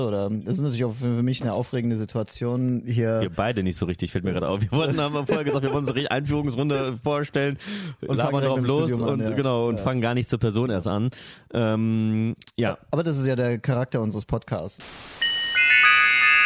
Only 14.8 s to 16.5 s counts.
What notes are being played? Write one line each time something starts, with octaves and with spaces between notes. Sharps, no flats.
A#6 F#7
F#6 C7 D#7 E7
A6 B6 C#7 D#7 F7
D#6 F#6 G#6 C#7 D7
F#7
D#6 A6 D#7 E7